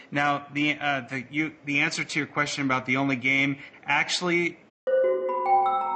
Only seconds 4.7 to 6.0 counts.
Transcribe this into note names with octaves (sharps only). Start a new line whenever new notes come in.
C5
F#4
B5
G5
E6
A#5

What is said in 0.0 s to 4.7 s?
Now the uh, the you the answer to your question about the only game actually.